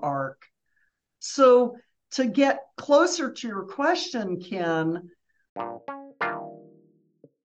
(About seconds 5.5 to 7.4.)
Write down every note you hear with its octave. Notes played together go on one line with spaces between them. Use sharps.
G2 A#2
C#4
D#3 E3 G3 A#3 D4 F4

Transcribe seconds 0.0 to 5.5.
arc. So, to get closer to your question, Ken,